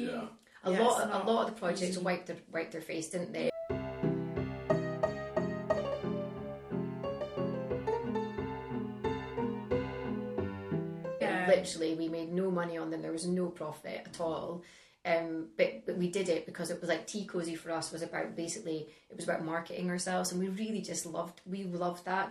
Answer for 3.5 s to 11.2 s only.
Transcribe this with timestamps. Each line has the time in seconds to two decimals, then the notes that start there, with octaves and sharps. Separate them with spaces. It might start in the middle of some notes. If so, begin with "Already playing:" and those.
Already playing: E5
3.70 C2
4.03 C3 E3 G3
4.36 C2
4.69 C3 E3 G3 D#5
5.03 C#2 D#5
5.36 C3 F3 G#3 D#5
5.70 C#2 D#5
5.77 D5
5.85 C#5
5.92 D5
6.03 C3 F3 G#3
6.36 C#2
6.70 C3 F3 G#3
7.03 C#2 C#5
7.21 D5
7.37 C3 F3 G#3 C#5
7.54 C5
7.70 C2 B4
7.87 A4
7.92 A#4
8.03 B2 G#3
8.15 A4
8.37 C2
8.70 B2 G#3
9.04 C2 A4
9.37 B2 G#3 A#4
9.71 C2 B4
10.05 B2 G#3
10.38 G2
10.71 E3 G3
11.04 C5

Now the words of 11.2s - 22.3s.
Yeah. Literally, we made no money on them. There was no profit at all. Um, but but we did it because it was like tea cozy for us was about basically it was about marketing ourselves, and we really just loved we loved that,